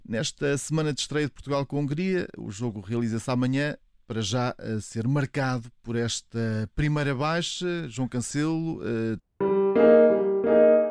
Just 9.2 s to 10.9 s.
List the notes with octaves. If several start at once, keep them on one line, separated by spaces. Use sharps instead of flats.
G3
A#3 D#4 G#4
G3
A#3 D#4 G#4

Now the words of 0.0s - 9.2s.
Nesta semana de estreia de Portugal com a Hungria, o jogo realiza-se amanhã para já a ser marcado por esta primeira baixa. João Cancelo, eh,